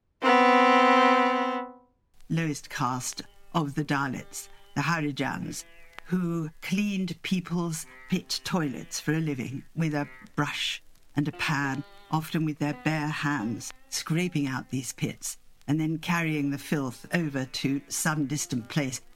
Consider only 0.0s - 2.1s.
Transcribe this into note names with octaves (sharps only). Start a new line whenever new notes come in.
B3 C4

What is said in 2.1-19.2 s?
lowest caste of the Dalits, the Harijans, who cleaned people's pit toilets for a living with a brush and a pan, often with their bare hands, scraping out these pits and then carrying the filth over to some distant place